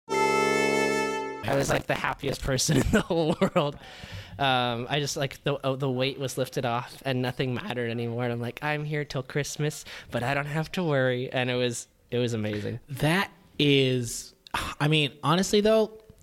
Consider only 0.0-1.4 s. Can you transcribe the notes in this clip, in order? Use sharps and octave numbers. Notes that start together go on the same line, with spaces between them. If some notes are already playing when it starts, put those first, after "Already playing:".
C#2 G4 A4 E6 C7